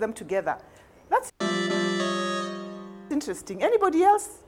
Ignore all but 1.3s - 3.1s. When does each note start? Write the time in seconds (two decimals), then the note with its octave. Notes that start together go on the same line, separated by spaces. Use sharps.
1.40 F3 G3 D5 E5
1.70 F3 G3 D5 E5
2.00 C#5 D#5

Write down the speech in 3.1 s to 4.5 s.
interesting. Anybody else?